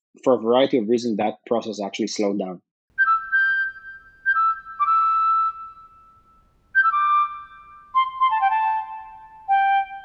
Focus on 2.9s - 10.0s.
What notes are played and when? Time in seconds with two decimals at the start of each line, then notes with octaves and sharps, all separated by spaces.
2.98 G6
3.06 E6
3.32 G6
4.26 G6
4.35 E6
4.80 D6
4.87 E6
6.75 G6
6.84 E6
6.92 D6
7.95 C6
8.20 C6
8.31 A5
8.41 G5
8.50 A5
9.49 G5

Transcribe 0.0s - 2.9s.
for a variety of reasons that process actually slowed down.